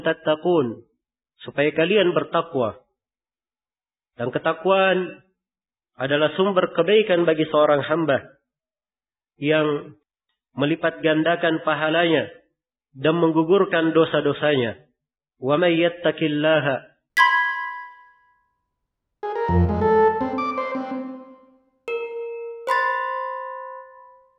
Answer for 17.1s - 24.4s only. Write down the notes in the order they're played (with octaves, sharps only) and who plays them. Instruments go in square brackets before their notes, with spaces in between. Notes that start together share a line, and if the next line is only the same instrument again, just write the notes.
[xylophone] B5 C6 G#6 B6
[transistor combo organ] G#4
A#4
F2
G#3
A4
C4
D6
C5
C4
[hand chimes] A#4
C5 B5 C6 A6